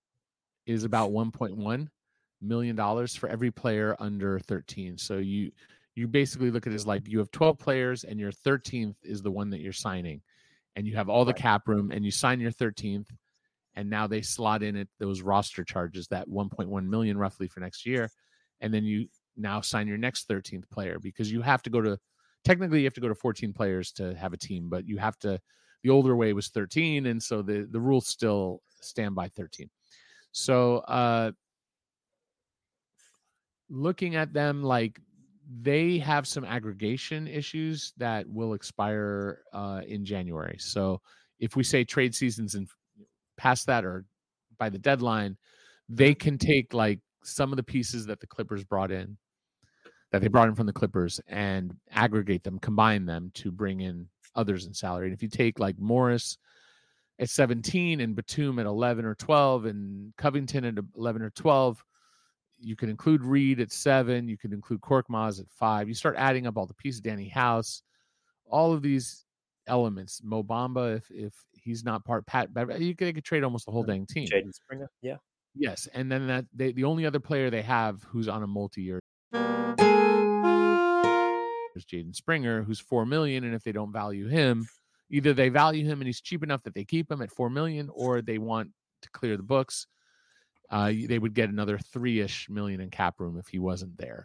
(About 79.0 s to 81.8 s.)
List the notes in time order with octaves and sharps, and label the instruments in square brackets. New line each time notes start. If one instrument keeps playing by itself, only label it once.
[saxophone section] B2 G3 A#3
[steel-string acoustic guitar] G#3 G#4 G#5 [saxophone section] A#3 A4
[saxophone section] F4
[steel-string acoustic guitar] A#4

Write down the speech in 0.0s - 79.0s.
is about 1.1 million dollars for every player under 13. So you you basically look at it as like you have 12 players and your 13th is the one that you're signing. And you have all the cap room and you sign your 13th and now they slot in it those roster charges that 1.1 million roughly for next year. And then you now sign your next 13th player because you have to go to technically you have to go to 14 players to have a team but you have to the older way was 13 and so the the rules still stand by 13 so uh looking at them like they have some aggregation issues that will expire uh, in January. So if we say trade seasons and past that or by the deadline, they can take like some of the pieces that the Clippers brought in, that they brought in from the Clippers, and aggregate them, combine them to bring in others in salary. And if you take like Morris at 17 and Batum at 11 or 12 and Covington at 11 or 12, you can include Reed at seven. You can include Korkmaz at five. You start adding up all the pieces, Danuel House, all of these elements. Mo Bamba, if if he's not part, Pat, you could, could trade almost the whole dang team. Jaden Springer, yeah. Yes, and then that they, the only other player they have who's on a multi-year